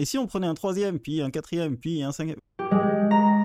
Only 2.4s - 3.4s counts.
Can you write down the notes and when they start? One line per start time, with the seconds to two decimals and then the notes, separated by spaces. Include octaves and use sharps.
2.59 G4
2.71 G#3
3.11 A#5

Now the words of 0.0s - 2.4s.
Et si on prenait un troisième, puis un quatrième, puis un cinquième?